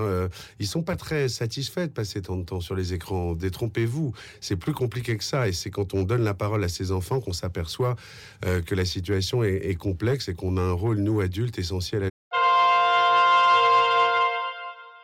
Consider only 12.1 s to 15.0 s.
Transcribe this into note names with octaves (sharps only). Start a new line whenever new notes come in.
A#4 C5 F5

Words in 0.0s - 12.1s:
Euh, ils sont pas très satisfaits de passer tant de temps sur les écrans. Détrompez-vous. C'est plus compliqué que ça et c'est quand on donne la parole à ces enfants qu'on s'aperçoit euh, que la situation est, complexe et qu'on a un rôle nous adultes essentiel à